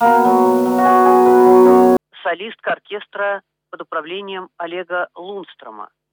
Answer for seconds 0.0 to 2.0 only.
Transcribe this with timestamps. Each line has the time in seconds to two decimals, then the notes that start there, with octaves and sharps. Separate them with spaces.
0.01 B2 A#3 B3
0.25 F#3
0.45 B2
0.66 F#3
0.78 F#4
0.85 B2 G#4
1.05 F#3 G#4
1.26 B2 B4
1.46 F#3
1.65 F#2 C#5